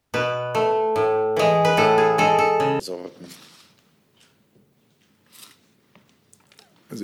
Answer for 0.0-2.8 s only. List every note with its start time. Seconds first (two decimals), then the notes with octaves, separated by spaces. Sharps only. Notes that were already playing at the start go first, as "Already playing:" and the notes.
0.14 B2 B4
0.55 A3
0.96 A2
1.36 E3 G#3
1.65 B4
1.77 A2 A4
1.98 G#4
2.18 G#3 A4
2.39 A4
2.60 C#3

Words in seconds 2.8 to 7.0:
Sorgen? Also